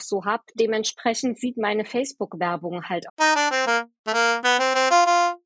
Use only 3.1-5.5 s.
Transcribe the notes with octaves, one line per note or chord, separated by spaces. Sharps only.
D#4
D4
C4
A#3
A3
A#3
B3
C4
C4
F4
F4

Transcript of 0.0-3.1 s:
so habe. Dementsprechend sieht meine Facebook-Werbung halt